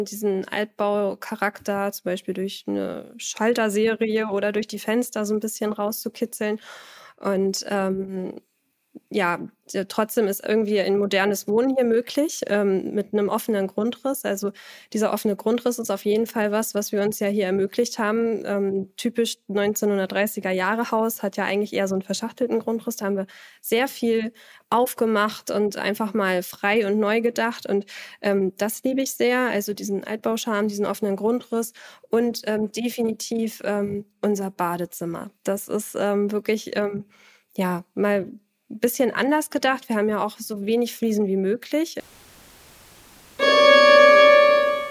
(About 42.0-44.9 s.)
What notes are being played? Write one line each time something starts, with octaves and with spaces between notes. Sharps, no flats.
C#5 D5